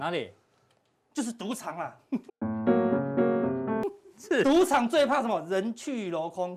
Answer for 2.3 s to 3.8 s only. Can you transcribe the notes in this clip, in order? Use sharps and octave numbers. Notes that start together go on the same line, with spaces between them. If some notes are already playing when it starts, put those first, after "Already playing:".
A2
F#3 A#3
C#3
F#3 A#3
C3
A3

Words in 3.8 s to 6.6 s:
是赌场最怕什么？人去楼空。